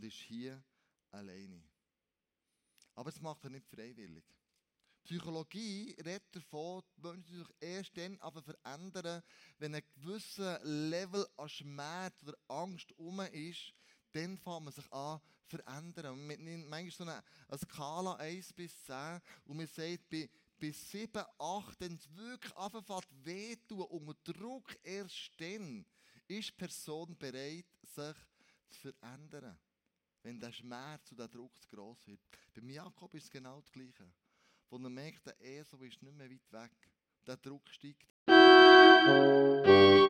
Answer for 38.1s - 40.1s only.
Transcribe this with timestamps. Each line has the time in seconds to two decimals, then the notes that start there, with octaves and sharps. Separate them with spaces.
38.29 E4 F#4 G6
39.07 C#3
39.66 G2 G4 C#6